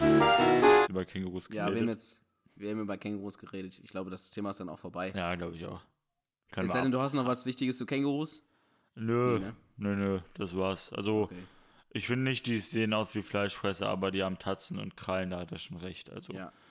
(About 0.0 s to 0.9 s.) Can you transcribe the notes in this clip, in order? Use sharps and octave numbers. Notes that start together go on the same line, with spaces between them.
D2 E4
G4 A#4 D5 F5
B2 D#3 E4 F#4
D4 F4 F#4 G#4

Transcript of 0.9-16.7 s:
über Kängurus Ja, wir haben geredet. jetzt, wir haben über Kängurus geredet. Ich glaube, das Thema ist dann auch vorbei. Ja, glaube ich auch. Können es sei denn, du hast noch was Wichtiges zu Kängurus? Nö, Nee, ne? nö, nö, das war's. Also, Okay. ich finde nicht, die sehen aus wie Fleischfresser, aber die haben Tatzen und Krallen, da hat er schon recht. Also, Ja.